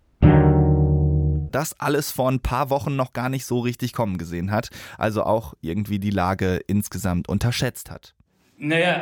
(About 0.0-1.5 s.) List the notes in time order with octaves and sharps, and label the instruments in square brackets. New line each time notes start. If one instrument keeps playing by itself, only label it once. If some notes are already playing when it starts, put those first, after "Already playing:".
[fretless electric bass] D#2 D3 D#3 F#3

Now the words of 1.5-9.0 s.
das alles vor ein paar Wochen noch gar nicht so richtig kommen gesehen hat. Also auch irgendwie die Lage insgesamt unterschätzt hat. Naja,